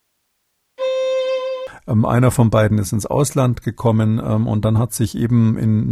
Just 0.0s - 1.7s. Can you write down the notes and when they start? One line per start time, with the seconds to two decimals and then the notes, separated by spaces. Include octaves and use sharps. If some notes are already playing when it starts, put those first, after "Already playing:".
0.79 C5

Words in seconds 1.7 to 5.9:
Ähm, einer von beiden ist ins Ausland gekommen ähm, und dann hat sich eben in